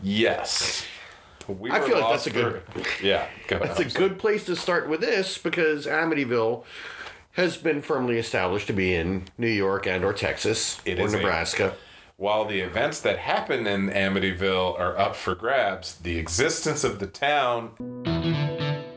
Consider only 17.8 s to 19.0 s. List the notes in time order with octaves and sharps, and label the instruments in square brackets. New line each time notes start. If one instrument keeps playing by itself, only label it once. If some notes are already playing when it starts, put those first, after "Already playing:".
Already playing: [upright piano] B2 B3
[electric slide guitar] E2 E3 [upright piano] E4
[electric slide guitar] E3
D3
[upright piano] B4
[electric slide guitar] D3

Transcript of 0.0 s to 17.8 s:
yes, we I feel like that's a good- for- yeah. Go That's a good place to start with this because Amityville has been firmly established to be in New York and or Texas It or is a- Nebraska. While the events that happen in Amityville are up for grabs, the existence of the town